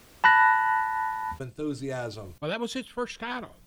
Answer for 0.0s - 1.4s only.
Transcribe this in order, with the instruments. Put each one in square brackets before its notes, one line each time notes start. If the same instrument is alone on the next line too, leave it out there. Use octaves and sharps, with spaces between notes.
[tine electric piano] A5 B5 F#6 A#6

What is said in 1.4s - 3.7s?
enthusiasm. Well, that was his first title.